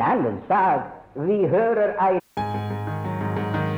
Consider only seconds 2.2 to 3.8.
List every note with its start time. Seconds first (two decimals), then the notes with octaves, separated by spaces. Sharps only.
2.37 G#2 G#5
2.54 G#2
2.70 G#2
2.87 D#3
3.04 F#3
3.21 G#2
3.37 G#2
3.54 D#3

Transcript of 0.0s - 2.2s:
annen sak. Vi hører ei